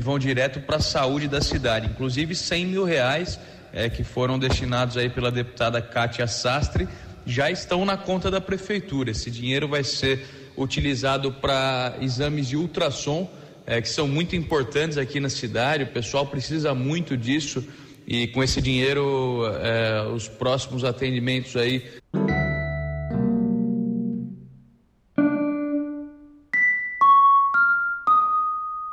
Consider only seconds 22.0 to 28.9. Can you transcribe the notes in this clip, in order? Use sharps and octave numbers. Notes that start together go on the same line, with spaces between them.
D#3 F#3 G3 C4 E4 A4
D2 D3 E5 F#5 B6
C3 F#3 G3 A#3
D4
B6
C#6
F6
D#6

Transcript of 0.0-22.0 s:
vão direto para a saúde da cidade. Inclusive 100 mil reais é, que foram destinados aí pela deputada Kátia Sastre já estão na conta da prefeitura. Esse dinheiro vai ser utilizado para exames de ultrassom, é, que são muito importantes aqui na cidade. O pessoal precisa muito disso e com esse dinheiro é, os próximos atendimentos aí,